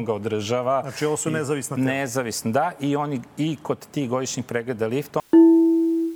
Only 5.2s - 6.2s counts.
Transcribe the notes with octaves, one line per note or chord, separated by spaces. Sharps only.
E4